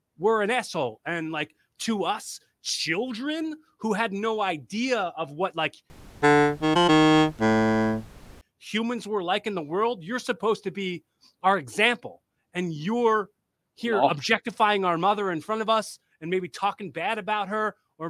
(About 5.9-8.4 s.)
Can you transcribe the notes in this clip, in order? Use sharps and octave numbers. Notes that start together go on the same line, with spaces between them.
D3
D#3
F3
D#3
A2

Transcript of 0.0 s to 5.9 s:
were an asshole, and like to us, children who had no idea of what like